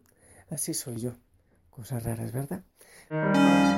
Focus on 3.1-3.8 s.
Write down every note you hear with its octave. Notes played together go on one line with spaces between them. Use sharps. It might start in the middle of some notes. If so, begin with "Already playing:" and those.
Already playing: D#3
G3
C#4
F2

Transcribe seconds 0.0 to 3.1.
Así soy yo. Cosas raras, ¿verdad?